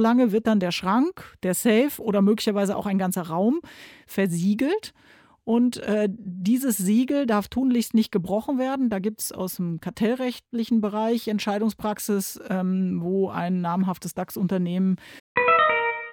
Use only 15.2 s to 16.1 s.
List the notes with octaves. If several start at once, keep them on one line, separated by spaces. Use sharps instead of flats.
B4
E5
D#5
A#4